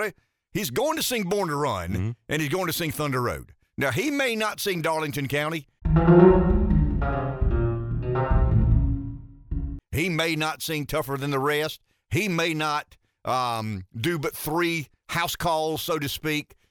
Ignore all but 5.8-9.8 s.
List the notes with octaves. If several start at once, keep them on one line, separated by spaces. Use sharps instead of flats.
D#3
E3
F3
F#3
G3
G#3
D3
C3
C#3
C3
B2
A#2
C3
B2
C3
B2
A#2
A2
C3
C#3
C#3